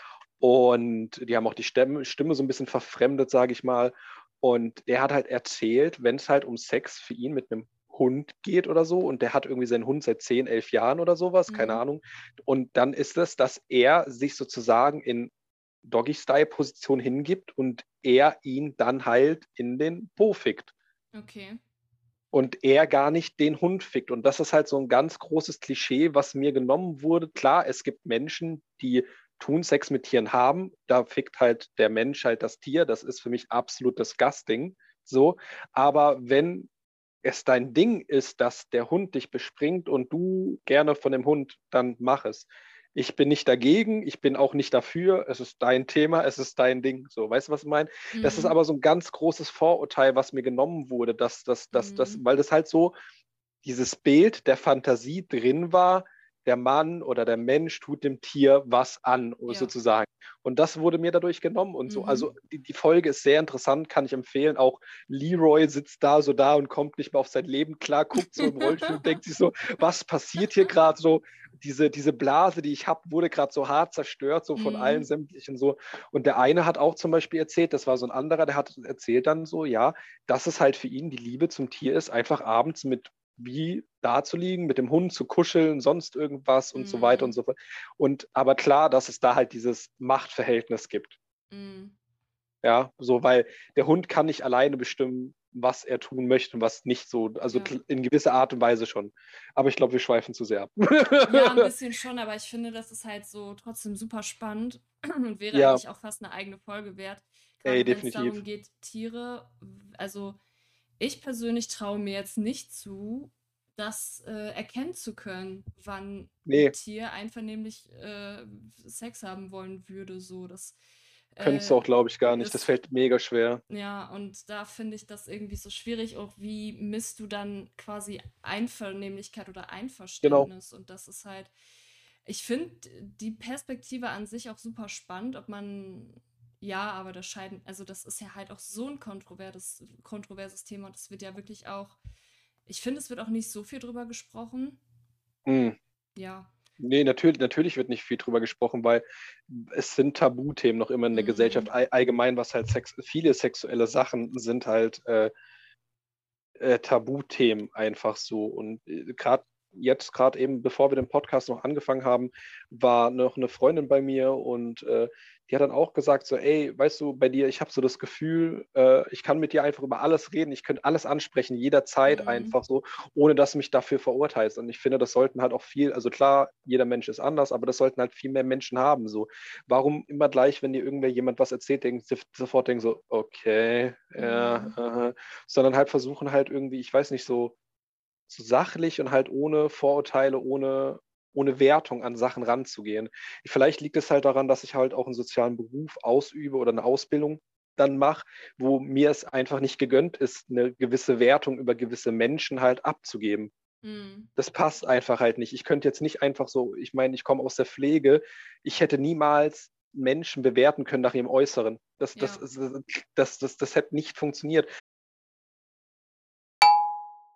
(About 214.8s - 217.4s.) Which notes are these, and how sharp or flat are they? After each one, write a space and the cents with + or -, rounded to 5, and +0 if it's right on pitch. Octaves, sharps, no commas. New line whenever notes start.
G#5 +0 B5 +0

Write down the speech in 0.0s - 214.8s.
Und die haben auch die Stimme, Stimme so ein bisschen verfremdet, sage ich mal. Und der hat halt erzählt, wenn es halt um Sex für ihn mit einem Hund geht oder so, und der hat irgendwie seinen Hund seit 10, 11 Jahren oder sowas, keine Mhm. Ahnung. Und dann ist es, dass er sich sozusagen in Doggy-Style-Position hingibt und er ihn dann halt in den Po fickt. Okay. Und er gar nicht den Hund fickt. Und das ist halt so ein ganz großes Klischee, was mir genommen wurde. Klar, es gibt Menschen, die tun Sex mit Tieren haben. Da fickt halt der Mensch halt das Tier. Das ist für mich absolut disgusting. So. Aber wenn es dein Ding ist, dass der Hund dich bespringt und du gerne von dem Hund, dann mach es. Ich bin nicht dagegen, ich bin auch nicht dafür. Es ist dein Thema, es ist dein Ding. So, weißt du, was ich meine? Das ist Mhm. aber so ein ganz großes Vorurteil, was mir genommen wurde, dass das, das, das, Mhm. weil das halt so dieses Bild der Fantasie drin war, der Mann oder der Mensch tut dem Tier was an, Ja. sozusagen. Und das wurde mir dadurch genommen und so. Mhm. Also die, die Folge ist sehr interessant, kann ich empfehlen. Auch Leroy sitzt da so da und kommt nicht mehr auf sein Leben klar, guckt so im Rollstuhl und denkt sich so, was passiert hier gerade so? Diese, diese Blase, die ich habe, wurde gerade so hart zerstört, so von allen Mhm. sämtlichen so. Und der eine hat auch zum Beispiel erzählt, das war so ein anderer, der hat erzählt dann so, ja, dass es halt für ihn die Liebe zum Tier ist, einfach abends mit wie da zu liegen, mit dem Hund zu kuscheln, sonst irgendwas und so weiter und Mhm. so fort. Und aber klar, dass es da halt dieses Machtverhältnis gibt. Mhm. Ja, so, weil der Hund kann nicht alleine bestimmen, was er tun möchte und was nicht so, also Ja. in gewisser Art und Weise schon. Aber ich glaube, wir schweifen zu sehr ab. Ja, ein bisschen schon, aber ich finde, das ist halt so trotzdem super spannend und wäre Ja, eigentlich auch fast eine eigene Folge wert. ey, Gerade wenn es darum geht, Tiere, also ich persönlich traue mir jetzt nicht zu, das äh, erkennen zu können, wann ein Nee, Tier einvernehmlich äh, Sex haben wollen würde. So, das könntest du äh, auch, glaube ich, gar nicht. Das ist fällt mega schwer. ja, und da finde ich das irgendwie so schwierig. Auch wie misst du dann quasi Einvernehmlichkeit oder Genau. Einverständnis? Und das ist halt, ich finde die Perspektive an sich auch super spannend, ob man, ja, aber das scheiden, also das ist ja halt auch so ein kontroverses, kontroverses Thema. Und das wird ja wirklich auch, ich finde, es wird auch nicht so viel drüber gesprochen. Hm. Ja, Nee, natürlich, natürlich wird nicht viel drüber gesprochen, weil es sind Tabuthemen noch immer in der mhm. Gesellschaft allgemein, was halt Sex, viele sexuelle Sachen sind halt äh, äh, Tabuthemen einfach so. Und äh, gerade jetzt gerade eben, bevor wir den Podcast noch angefangen haben, war noch eine Freundin bei mir und äh, die hat dann auch gesagt so, ey, weißt du, bei dir, ich habe so das Gefühl, äh, ich kann mit dir einfach über alles reden, ich könnte alles ansprechen, jederzeit mhm. einfach so, ohne dass du mich dafür verurteilst. Und ich finde, das sollten halt auch viel, also klar, jeder Mensch ist anders, aber das sollten halt viel mehr Menschen haben. So, warum immer gleich, wenn dir irgendwer jemand was erzählt, denken, sofort denken so, okay, mhm. ja, uh, sondern halt versuchen halt irgendwie, ich weiß nicht, so so sachlich und halt ohne Vorurteile, ohne, ohne Wertung an Sachen ranzugehen. Vielleicht liegt es halt daran, dass ich halt auch einen sozialen Beruf ausübe oder eine Ausbildung dann mache, wo mir es einfach nicht gegönnt ist, eine gewisse Wertung über gewisse Menschen halt abzugeben. Mhm. Das passt einfach halt nicht. Ich könnte jetzt nicht einfach so, ich meine, ich komme aus der Pflege, ich hätte niemals Menschen bewerten können nach ihrem Äußeren. Das, ja. das, das, das, das, das hätte nicht funktioniert.